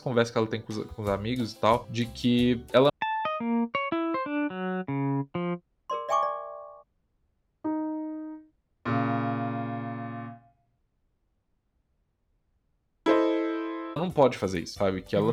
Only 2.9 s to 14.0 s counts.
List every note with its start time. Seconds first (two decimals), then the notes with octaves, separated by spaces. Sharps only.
3.02 A5
3.25 D#5
3.40 A#3
3.75 C#5
3.92 E4
4.14 C5
4.26 D4
4.50 F#3
4.88 C#3
5.35 F3
5.90 G#4 A#4 D5 C6
6.09 D5 E5 G5 G#5 C#6 D6
6.23 D5
7.64 D#4
8.85 A#2 C#3
13.06 E4 A4 C5 D#5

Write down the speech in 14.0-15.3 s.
não pode fazer isso, sabe? Que ela uhum.